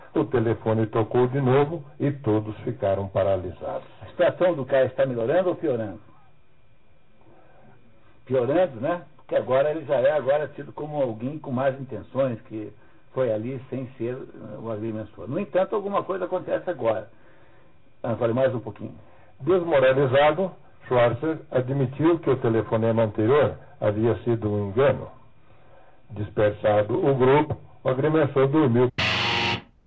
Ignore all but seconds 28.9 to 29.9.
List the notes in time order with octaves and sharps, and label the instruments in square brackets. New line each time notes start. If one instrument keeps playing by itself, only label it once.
[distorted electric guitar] F#2 A#2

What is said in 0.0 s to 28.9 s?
o telefone tocou de novo e todos ficaram paralisados. A situação do K está melhorando ou piorando? Piorando, né? Porque agora ele já é agora tido como alguém com mais intenções, que foi ali sem ser uh, o agrimensor. No entanto, alguma coisa acontece agora. Ah, fale mais um pouquinho. Desmoralizado, Schwarzer admitiu que o telefonema anterior havia sido um engano. Dispersado o grupo, o agrimensor dormiu